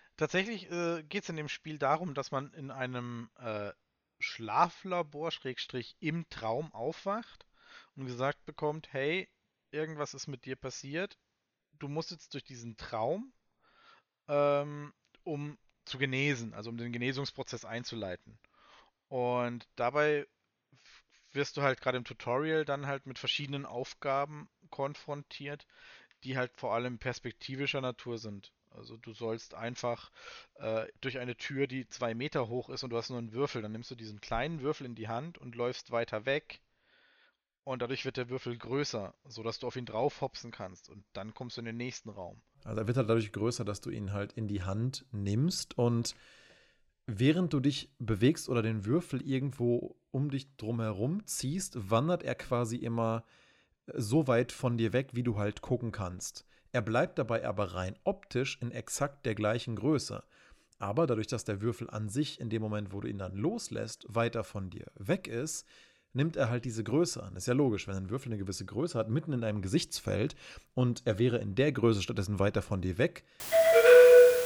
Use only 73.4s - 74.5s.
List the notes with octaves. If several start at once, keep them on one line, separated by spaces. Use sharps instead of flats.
E5
E5
A#4
B4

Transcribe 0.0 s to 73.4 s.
Tatsächlich äh, geht es in dem Spiel darum, dass man in einem äh, Schlaflabor, Schrägstrich, im Traum aufwacht und gesagt bekommt, hey, irgendwas ist mit dir passiert. Du musst jetzt durch diesen Traum, ähm, um zu genesen, also um den Genesungsprozess einzuleiten. Und dabei wirst du halt gerade im Tutorial dann halt mit verschiedenen Aufgaben konfrontiert, die halt vor allem perspektivischer Natur sind. Also du sollst einfach äh, durch eine Tür, die zwei Meter hoch ist und du hast nur einen Würfel, dann nimmst du diesen kleinen Würfel in die Hand und läufst weiter weg und dadurch wird der Würfel größer, sodass du auf ihn draufhopsen kannst und dann kommst du in den nächsten Raum. Also er wird halt dadurch größer, dass du ihn halt in die Hand nimmst und während du dich bewegst oder den Würfel irgendwo um dich drumherum ziehst, wandert er quasi immer so weit von dir weg, wie du halt gucken kannst. Er bleibt dabei aber rein optisch in exakt der gleichen Größe. Aber dadurch, dass der Würfel an sich in dem Moment, wo du ihn dann loslässt, weiter von dir weg ist, nimmt er halt diese Größe an. Ist ja logisch, wenn ein Würfel eine gewisse Größe hat, mitten in einem Gesichtsfeld und er wäre in der Größe stattdessen weiter von dir weg,